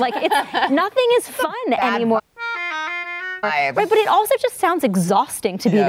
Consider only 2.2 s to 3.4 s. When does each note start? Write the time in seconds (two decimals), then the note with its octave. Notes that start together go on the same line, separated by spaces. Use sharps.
2.38 A#4
2.55 F4
2.71 D#4
2.87 F4
3.05 F4
3.20 F#4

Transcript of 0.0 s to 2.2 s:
Like it's nothing is fun anymore.